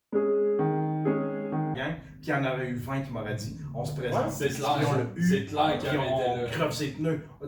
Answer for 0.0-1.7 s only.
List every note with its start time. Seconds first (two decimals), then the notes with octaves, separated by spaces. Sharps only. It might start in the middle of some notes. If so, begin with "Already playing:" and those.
0.12 G#3 C#4 G#4
0.59 D#3
1.05 G#3 C#4 G#4
1.52 D#3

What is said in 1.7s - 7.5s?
gang, puis il y en aurait eu 20 qui m'auraient dit, on se présente, Ouais, c'est Puis clair, on l'a eu, c'est clair qu'il puis on creve ses pneus, tu